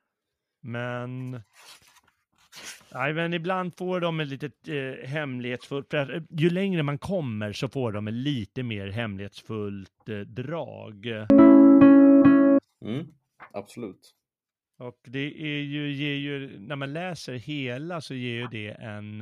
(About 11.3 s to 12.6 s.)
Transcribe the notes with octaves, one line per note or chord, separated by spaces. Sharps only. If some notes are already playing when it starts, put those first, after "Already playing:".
Already playing: A3 C#4
E4
C#4
C#4